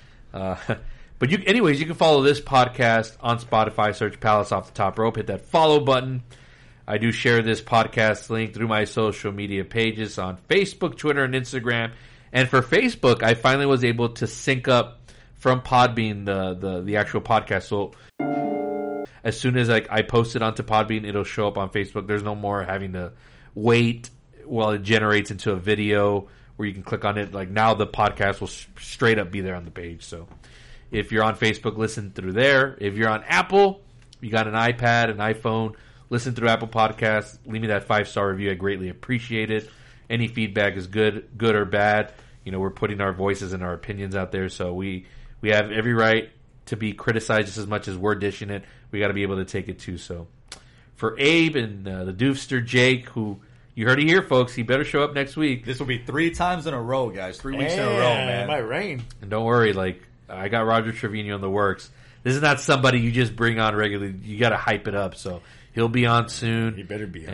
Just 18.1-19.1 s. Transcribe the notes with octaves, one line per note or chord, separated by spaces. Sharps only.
D3 F5
G#3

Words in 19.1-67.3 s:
as soon as I, I post it onto Podbean, it'll show up on Facebook. There's no more having to wait while it generates into a video where you can click on it. Like now, the podcast will straight up be there on the page. So if you're on Facebook, listen through there. If you're on Apple, you got an iPad, an iPhone, listen through Apple Podcasts. Leave me that five star review. I greatly appreciate it. Any feedback is good, good or bad. You know, we're putting our voices and our opinions out there, so we we have every right to be criticized just as much as we're dishing it. We got to be able to take it too. So for Abe and uh, the Doofster Jake, who you heard it here, folks, he better show up next week. This will be three times in a row, guys. Three weeks in a row, Man, man. It might rain. And don't worry, like I got Roger Trevino in the works. This is not somebody you just bring on regularly. You got to hype it up. So he'll be on soon. He better be on.